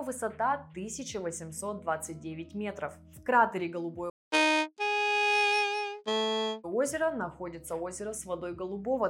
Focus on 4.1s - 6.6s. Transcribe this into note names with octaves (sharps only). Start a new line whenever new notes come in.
D#4
G#4
A3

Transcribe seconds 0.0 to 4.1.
высота 1829 метров. В кратере Голубое